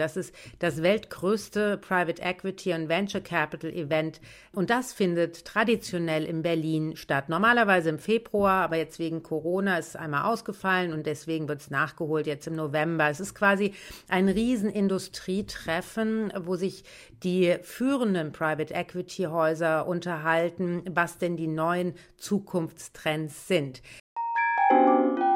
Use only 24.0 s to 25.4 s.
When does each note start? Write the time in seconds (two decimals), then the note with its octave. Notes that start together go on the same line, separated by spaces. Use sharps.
24.16 A#5
24.35 A#5 G#6 A6 D7
24.58 G5 G#5
24.70 B3 C#4 D4 F#4 G4 C5
24.87 D6
25.17 F4 G5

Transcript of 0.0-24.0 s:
Das ist das weltgrößte Private Equity und Venture Capital Event. Und das findet traditionell in Berlin statt. Normalerweise im Februar, aber jetzt wegen Corona ist es einmal ausgefallen und deswegen wird es nachgeholt jetzt im November. Es ist quasi ein Riesenindustrietreffen, wo sich die führenden Private Equity Häuser unterhalten, was denn die neuen Zukunftstrends sind.